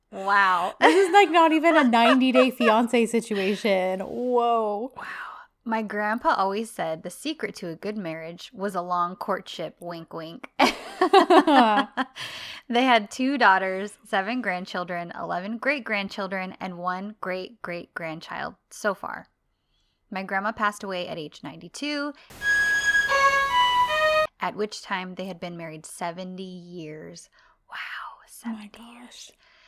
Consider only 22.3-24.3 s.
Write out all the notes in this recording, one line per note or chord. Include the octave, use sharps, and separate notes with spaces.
G#6
C#5
B5
D#5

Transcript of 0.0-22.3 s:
Wow. this is like not even a 90 day fiance situation. Whoa. My grandpa always said the secret to a good marriage was a long courtship, wink wink. they had two daughters, seven grandchildren, 11 great grandchildren, and one great great grandchild so far. My grandma passed away at age 92,